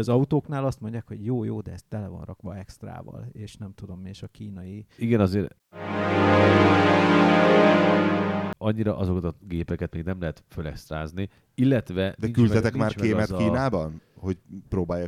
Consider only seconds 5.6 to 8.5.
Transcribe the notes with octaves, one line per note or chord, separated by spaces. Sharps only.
G2 D#3 F3 G#3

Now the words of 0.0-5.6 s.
az autóknál azt mondják, hogy jó, jó, de ez tele van rakva extrával, és nem tudom mi, és a kínai. Igen, azért